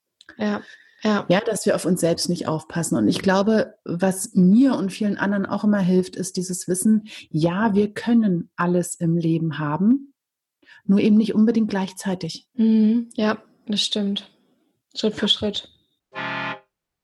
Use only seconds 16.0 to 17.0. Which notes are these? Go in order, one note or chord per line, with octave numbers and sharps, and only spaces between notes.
C3 F3 G#3 C#4 F4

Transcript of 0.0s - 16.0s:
Ja. Ja. ja, dass wir auf uns selbst nicht aufpassen. Und ich glaube, was mir und vielen anderen auch immer hilft, ist dieses Wissen, ja, wir können alles im Leben haben, nur eben nicht unbedingt gleichzeitig. Mhm. Ja, das stimmt. Schritt für Schritt.